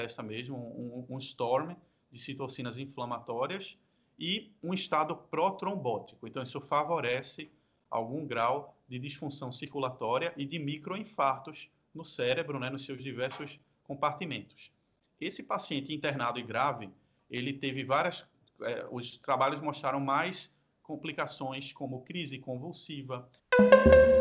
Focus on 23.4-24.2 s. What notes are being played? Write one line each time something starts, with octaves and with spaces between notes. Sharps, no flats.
B4
G#3
C5
D#2
C5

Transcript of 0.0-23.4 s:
essa mesmo, um, um storm de citocinas inflamatórias e um estado protrombótico. Então isso favorece algum grau de disfunção circulatória e de microinfartos no cérebro, né, nos seus diversos compartimentos. Esse paciente internado e grave, ele teve várias. É, os trabalhos mostraram mais complicações como crise convulsiva,